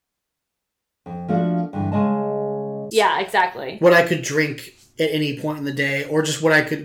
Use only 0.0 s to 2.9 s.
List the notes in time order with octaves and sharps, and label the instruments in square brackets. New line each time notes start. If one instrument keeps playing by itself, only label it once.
[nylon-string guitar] F2
F3 A3 A#3 D4 F#4
G2 D3 E3
C#3 G#3 D#5 A5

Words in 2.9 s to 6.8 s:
Yeah, exactly. what I could drink at any point in the day, or just what I could